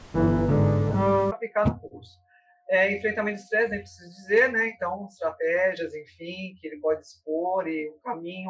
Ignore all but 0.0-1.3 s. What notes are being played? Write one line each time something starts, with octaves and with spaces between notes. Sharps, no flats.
G1 E3
G#2 D3
G3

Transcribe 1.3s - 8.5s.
aplicar no curso. É, enfrentamento de estresse, nem preciso dizer, né? Então, estratégias, enfim, que ele pode expor e um caminho